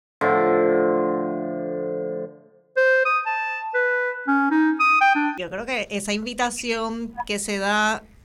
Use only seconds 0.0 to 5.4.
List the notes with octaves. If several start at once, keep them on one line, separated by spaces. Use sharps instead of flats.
A2 D3 F3
C5
D#6
A5
B4
C#4
D#4
D#6
G5
D4